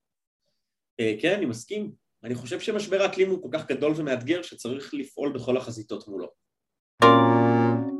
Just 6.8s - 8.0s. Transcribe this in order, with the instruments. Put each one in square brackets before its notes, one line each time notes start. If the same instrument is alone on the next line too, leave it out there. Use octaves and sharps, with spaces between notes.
[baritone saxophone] A#2 [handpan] C4 C#4 F#4 [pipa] F4 A#4 D5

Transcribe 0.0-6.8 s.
אה, כן, אני מסכים. אני חושב שמשבר האקלים הוא כל כך גדול ומאתגר שצריך לפעול בכל החזיתות מולו.